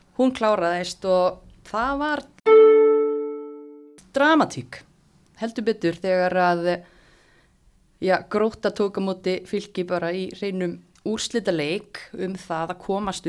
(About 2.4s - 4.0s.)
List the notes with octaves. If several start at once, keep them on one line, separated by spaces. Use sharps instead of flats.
D4 A4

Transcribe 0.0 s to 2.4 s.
hún kláraðist og það var